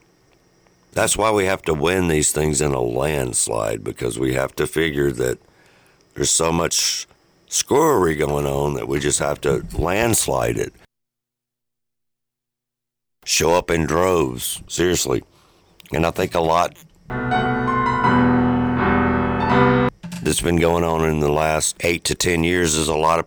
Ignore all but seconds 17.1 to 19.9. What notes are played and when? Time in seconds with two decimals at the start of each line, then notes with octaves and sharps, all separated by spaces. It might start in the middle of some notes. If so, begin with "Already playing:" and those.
Already playing: C2 B2 A3
17.31 C2 B2 A3 F#5
17.68 C6
17.86 B5
18.04 E1 E2 B2 G3 B5
18.77 E1 E2 B2 G3
19.40 A5
19.49 C2 C3 G3 B3 B5